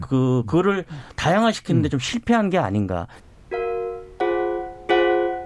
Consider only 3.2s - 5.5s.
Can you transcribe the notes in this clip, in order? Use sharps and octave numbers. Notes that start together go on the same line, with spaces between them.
F#4 A#4 F5
F4 G#4 C5 F#5
F4 G#4 C5 F#5